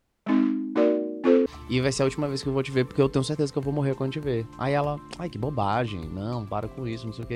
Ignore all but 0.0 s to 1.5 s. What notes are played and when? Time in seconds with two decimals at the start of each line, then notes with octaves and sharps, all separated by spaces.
0.26 G#3 C4 D#4
0.76 A#3 D#4 F#4 A#4 D5
1.24 C4 F4 A4 C5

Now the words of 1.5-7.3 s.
E vai ser a última vez que eu vou te ver, porque eu tenho certeza que eu vou morrer quando te ver. Aí ela, ai, que bobagem, não, para com isso, não sei o que.